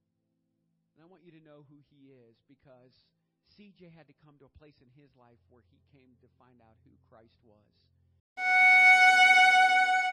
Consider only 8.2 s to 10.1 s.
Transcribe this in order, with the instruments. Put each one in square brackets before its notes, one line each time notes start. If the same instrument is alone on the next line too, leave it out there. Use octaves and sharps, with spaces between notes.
[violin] F#5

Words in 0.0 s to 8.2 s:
And I want you to know who He is because CJ had to come to a place in his life where he came to find out who Christ was.